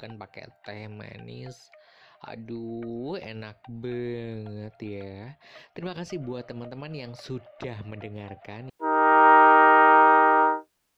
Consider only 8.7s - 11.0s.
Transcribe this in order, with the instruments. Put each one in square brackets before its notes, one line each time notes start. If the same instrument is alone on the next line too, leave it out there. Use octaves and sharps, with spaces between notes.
[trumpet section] D#4 G4 A#4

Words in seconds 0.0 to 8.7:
kan pakai teh manis. Aduh, enak banget ya. Terima kasih buat teman-teman yang sudah mendengarkan